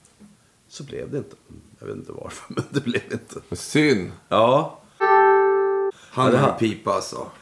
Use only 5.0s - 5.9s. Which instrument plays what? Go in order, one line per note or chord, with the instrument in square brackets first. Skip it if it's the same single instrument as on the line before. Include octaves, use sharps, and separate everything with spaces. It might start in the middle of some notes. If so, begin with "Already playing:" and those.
Already playing: [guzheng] G4 A4